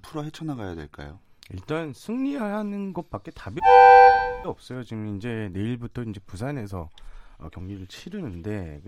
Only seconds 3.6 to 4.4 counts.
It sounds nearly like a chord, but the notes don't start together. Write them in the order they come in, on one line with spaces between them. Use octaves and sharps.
A5 G5 B4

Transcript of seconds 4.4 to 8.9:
없어요. 지금 이제 내일부터 이제 부산에서 어, 경기를 치르는데